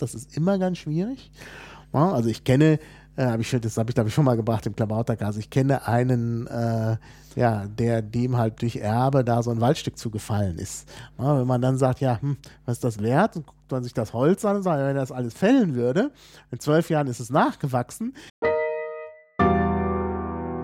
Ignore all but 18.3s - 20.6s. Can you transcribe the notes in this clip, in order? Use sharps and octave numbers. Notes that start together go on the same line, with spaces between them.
A#4 D#5 B6
E2 B2 G3 F5 D6 A6